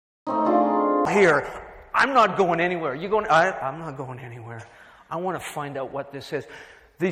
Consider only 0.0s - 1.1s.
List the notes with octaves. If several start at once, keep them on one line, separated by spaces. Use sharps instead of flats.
A3 C4 D#4
D4 F4 G#4 D5